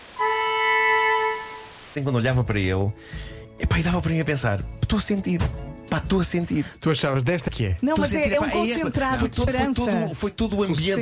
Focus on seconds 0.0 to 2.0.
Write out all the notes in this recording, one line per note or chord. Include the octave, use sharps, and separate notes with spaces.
A4 B5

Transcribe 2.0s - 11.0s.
em quando olhava para ele, epá, e dava para mim a pensar: estou a sentir, pá, estou a sentir. Tu achavas desta que é? Não, mas é, sentir, é um epá, esta. concentrado foi de todo, foi, todo, foi todo o ambiente, Sim.